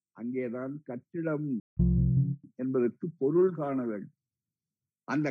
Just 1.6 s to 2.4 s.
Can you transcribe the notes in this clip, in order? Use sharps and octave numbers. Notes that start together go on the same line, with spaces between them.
C2 F3
C3
C#3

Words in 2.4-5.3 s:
என்பதற்கு பொருள் காண வேண்டும். அந்த